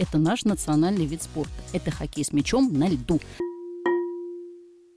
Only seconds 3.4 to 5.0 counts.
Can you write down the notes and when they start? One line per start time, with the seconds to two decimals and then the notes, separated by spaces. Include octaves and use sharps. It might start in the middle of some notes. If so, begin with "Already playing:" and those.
Already playing: F4
3.86 F4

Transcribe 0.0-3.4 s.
Это наш национальный вид спорта. Это хоккей с мячом на льду,